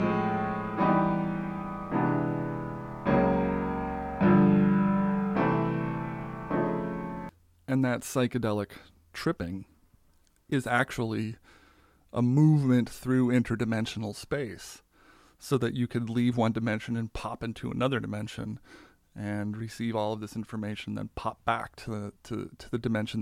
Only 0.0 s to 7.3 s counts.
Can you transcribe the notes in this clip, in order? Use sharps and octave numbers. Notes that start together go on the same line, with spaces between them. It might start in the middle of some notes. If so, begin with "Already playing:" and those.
Already playing: A2 F3 G#3 C4
E3 G3 B3 D#4 G4
C3 E3 G#3 B3 D4
C#2 C#3 F#3 A#3
G2 D3 F3
C3 E3 A3 C4
C#3 F3 A3 C4 D#4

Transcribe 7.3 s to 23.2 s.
And that psychedelic tripping is actually a movement through interdimensional space so that you could leave one dimension and pop into another dimension and receive all of this information, then pop back to the, to, to the dimension